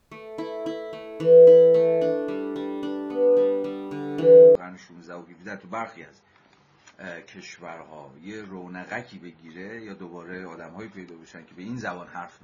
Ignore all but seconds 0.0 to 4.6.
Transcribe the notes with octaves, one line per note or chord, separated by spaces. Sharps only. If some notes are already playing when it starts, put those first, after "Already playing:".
A3
E4
E4
A3
E3
E4
A3
D4
G3
G3
D4
B3
G3
G3
D3
E3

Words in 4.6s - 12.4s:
قرن 16 و 17 تو برخی از کشورها یه رونقکی بگیره یا دوباره آدم هایی پیدا بشن که به این زبان حرف